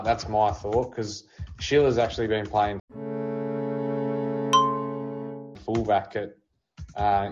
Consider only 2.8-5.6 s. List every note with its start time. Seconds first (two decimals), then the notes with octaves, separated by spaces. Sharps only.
2.93 C#3 A3
4.53 C6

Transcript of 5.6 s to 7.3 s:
fullback at uh,